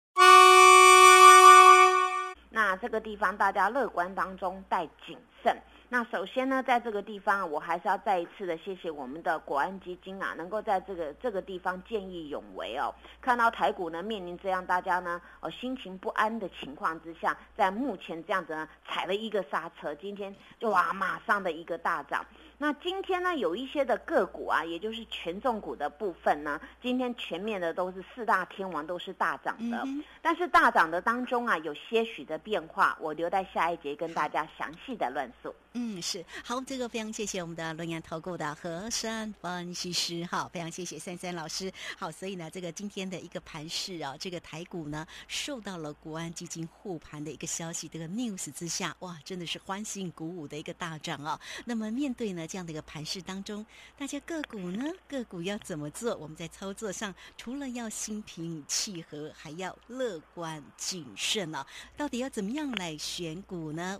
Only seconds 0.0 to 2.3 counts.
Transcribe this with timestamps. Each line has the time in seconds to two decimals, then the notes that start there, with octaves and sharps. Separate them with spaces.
0.19 F#4 D6